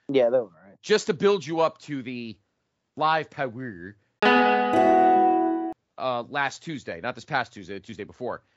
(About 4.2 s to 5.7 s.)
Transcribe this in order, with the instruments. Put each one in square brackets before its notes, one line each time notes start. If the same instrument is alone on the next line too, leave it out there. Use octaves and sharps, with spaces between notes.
[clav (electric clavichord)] G#3 B3
[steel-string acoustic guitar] E4 F#4